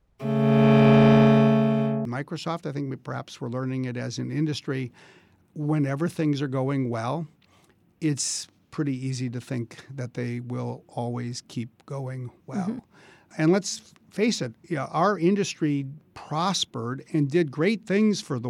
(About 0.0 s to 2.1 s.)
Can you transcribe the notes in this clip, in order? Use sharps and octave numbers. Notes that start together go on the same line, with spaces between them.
C#3 A3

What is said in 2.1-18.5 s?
Microsoft. I think we, perhaps we're learning it as an industry. Whenever things are going well, it's pretty easy to think that they will always keep going well. Mm-hmm. And let's face it, you know, our industry prospered and did great things for the